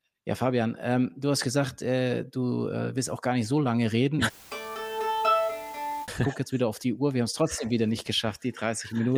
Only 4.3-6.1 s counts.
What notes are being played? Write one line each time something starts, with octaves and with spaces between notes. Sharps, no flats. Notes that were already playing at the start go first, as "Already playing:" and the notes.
A3 D5 D6
A4
A4
A4 E5 E6
D4
D4